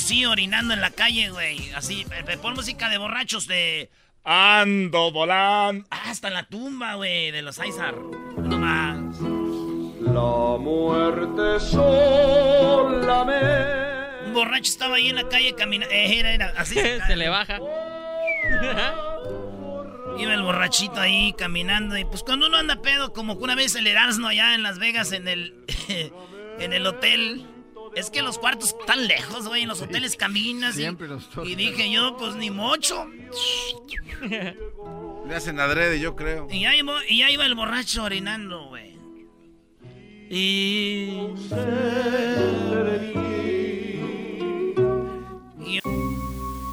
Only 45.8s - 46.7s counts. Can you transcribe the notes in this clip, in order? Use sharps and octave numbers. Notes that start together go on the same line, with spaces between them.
B1 C#3 G3 C4 C#6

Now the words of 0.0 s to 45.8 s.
sí orinando en la calle, güey. Así, pon música de borrachos de... Ando volando. Ah, hasta en la tumba, güey, de los Aizar. No más. La muerte solamente. Un borracho estaba ahí en la calle caminando. Eh, era, era, así. Se le baja. Iba el borrachito ahí caminando y pues cuando uno anda pedo, como que una vez el Erasmo allá en Las Vegas en el en el hotel, es que los cuartos están lejos, güey, en los hoteles caminas y, Siempre los tocan. y dije yo, pues ni mocho. Le hacen adrede, yo creo. Y ya iba, y ya iba el borracho orinando, güey. Y... Y